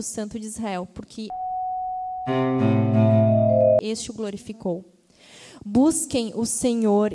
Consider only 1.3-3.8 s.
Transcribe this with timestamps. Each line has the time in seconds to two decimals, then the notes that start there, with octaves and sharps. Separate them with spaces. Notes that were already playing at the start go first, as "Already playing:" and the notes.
Already playing: F#5
2.27 C3
2.59 A2
2.93 A2 E5
3.28 D#5
3.49 C5
3.61 D#5